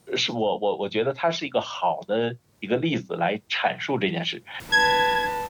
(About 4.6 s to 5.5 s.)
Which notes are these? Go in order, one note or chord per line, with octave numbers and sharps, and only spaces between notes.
B4 A5 G#6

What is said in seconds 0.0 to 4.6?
是我我我觉得它是一个好的。一个例子来阐述这件事